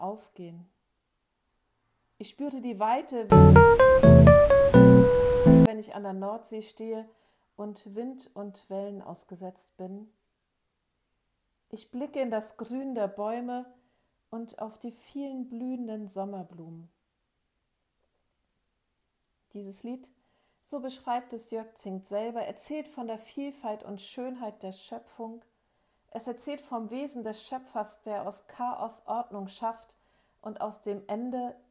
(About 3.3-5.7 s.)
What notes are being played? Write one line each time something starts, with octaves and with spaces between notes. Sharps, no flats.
F2 D3 F#3 A4
A#4
C5
E2 C3 E3 A3 C#5
D5
C#5
B2 F#3 A3 C4 B4
E3 A3 C4